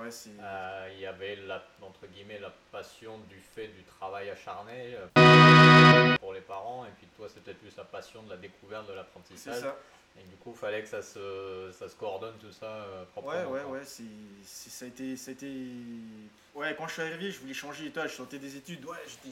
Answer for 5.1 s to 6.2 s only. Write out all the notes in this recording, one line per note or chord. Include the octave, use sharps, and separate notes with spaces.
D#3 B3 F#4 D#5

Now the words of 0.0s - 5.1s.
ouais, c'est. Euh, il y avait la, entre guillemets la passion du fait du travail acharné euh,